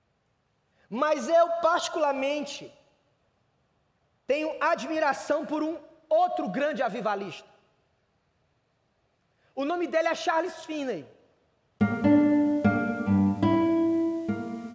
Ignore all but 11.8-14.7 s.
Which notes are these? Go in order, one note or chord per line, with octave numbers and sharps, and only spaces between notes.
A#3
D4
A#3
G2
E4
A#3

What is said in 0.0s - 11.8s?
Mas eu, particularmente, tenho admiração por um outro grande avivalista. O nome dele é Charles Finney.